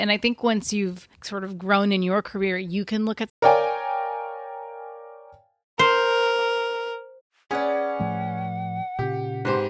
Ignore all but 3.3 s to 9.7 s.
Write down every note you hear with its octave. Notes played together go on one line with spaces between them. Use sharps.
A#4 C#5 D5 F5 G5 G#5
A#4 C5
C#4 G#4 B4 D5 F#5
A2 F3 A3
A#2 C#3 G4
G#2 C4 G4 B4 C5